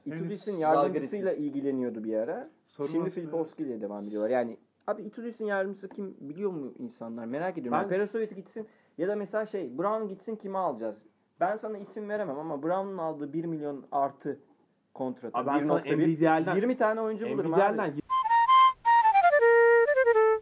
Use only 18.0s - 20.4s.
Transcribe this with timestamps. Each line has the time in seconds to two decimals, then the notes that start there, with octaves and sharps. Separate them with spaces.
18.10 C6
18.24 A5
18.29 A#5
18.47 C6
18.85 A#5
19.03 A5
19.13 G5
19.23 F5
19.31 D5
19.40 A#4
19.87 D5
19.95 C5
20.05 A#4
20.14 A4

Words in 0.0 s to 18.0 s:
Itudis'in yardımcısıyla ilgileniyordu bir ara. Sorun Şimdi Filipovski ile devam ediyorlar. Yani abi Itudis'in yardımcısı kim biliyor mu insanlar? Merak ediyorum. Ben- Yani Peresovic gitsin ya da mesela şey Brown gitsin kimi alacağız? Ben sana isim veremem ama Brown'un aldığı 1 milyon artı kontratı. Abi ben sana 1.1, NBDL'den 20 tane oyuncu bulurum NBDL'den abi.